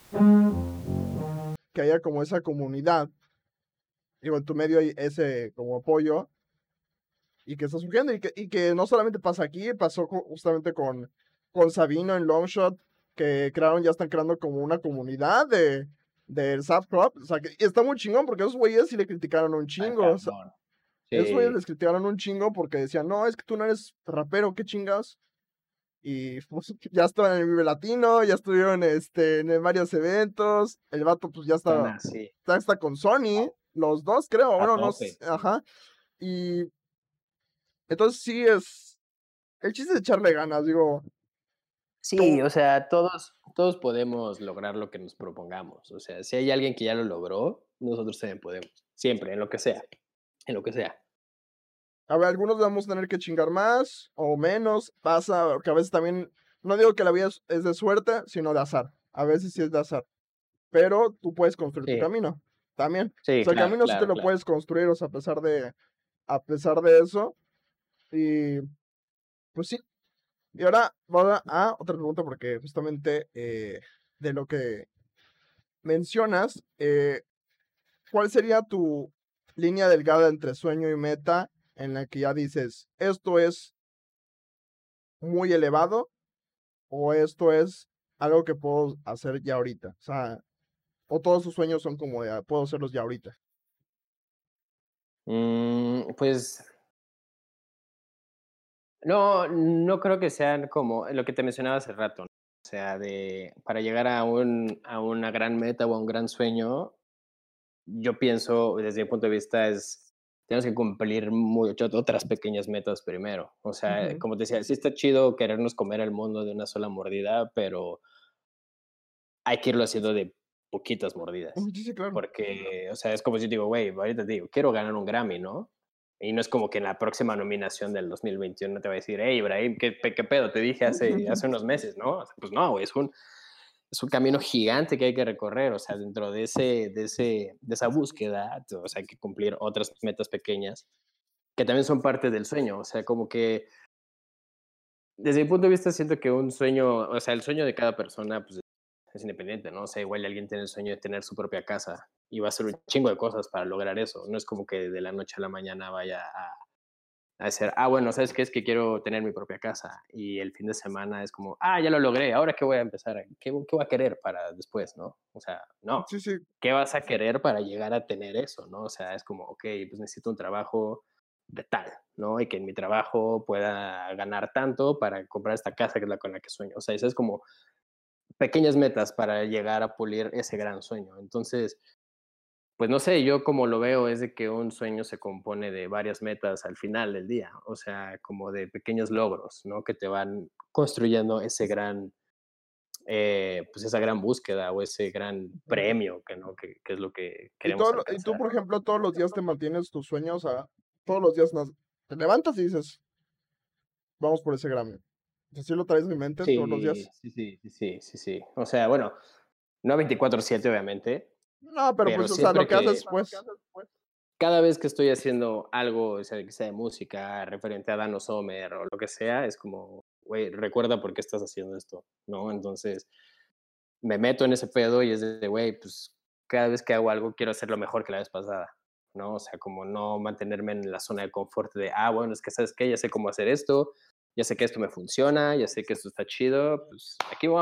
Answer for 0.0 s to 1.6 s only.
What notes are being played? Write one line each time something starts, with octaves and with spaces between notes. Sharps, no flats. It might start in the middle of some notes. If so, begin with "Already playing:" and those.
G#3
F2
F#1
D#3